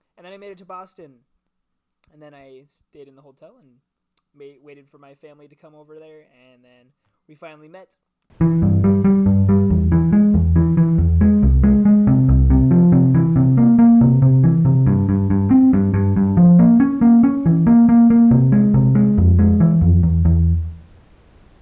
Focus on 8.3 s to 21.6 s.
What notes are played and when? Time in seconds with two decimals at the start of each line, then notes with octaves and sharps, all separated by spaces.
8.41 E3
8.62 G2
8.84 G3
9.05 G3
9.26 G2
9.49 G3
9.70 E2
9.92 E3
10.13 G#3
10.34 E2
10.56 E3
10.77 E3
10.98 E2
11.21 G#3
11.43 C2
11.64 G#3
11.85 G#3
12.07 C3
12.29 C2
12.50 C3
12.71 F3
12.92 C3
13.15 E3
13.36 C3
13.57 A#3
13.79 A#3
14.01 C3
14.22 C3
14.44 E3
14.65 C3
14.86 G2
15.09 G2
15.30 G2
15.51 C4
15.73 G2
15.94 G2
16.16 G2
16.37 F3
16.59 A#3
16.80 C#4
17.01 A#3
17.23 C#4
17.46 E3
17.67 A#3
17.89 A#3
18.10 A#3
18.31 C3
18.52 G#3
18.74 C3
18.95 G#3
19.18 F2
19.39 G#3
19.60 E3
19.81 F2
20.03 E2
20.25 E2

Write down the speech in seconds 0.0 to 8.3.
And then I made it to Boston. And then I stayed in the hotel and ma- waited for my family to come over there. And then we finally met.